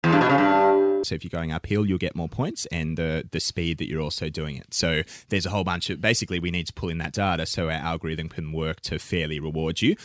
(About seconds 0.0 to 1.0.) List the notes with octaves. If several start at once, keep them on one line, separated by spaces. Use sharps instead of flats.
E2
G2
B2
C#3
G2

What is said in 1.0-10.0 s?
So if you're going uphill, you'll get more points, and the the speed that you're also doing it. So there's a whole bunch of basically we need to pull in that data so our algorithm can work to fairly reward you.